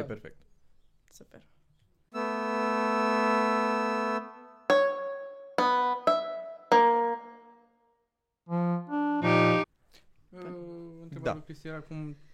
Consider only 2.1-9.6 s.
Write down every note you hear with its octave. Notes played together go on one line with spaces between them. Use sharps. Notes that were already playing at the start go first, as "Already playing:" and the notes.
A3 B3 E6
C#5
B3
E5
A#3
F3
D4
A#2 F3 D#4 G4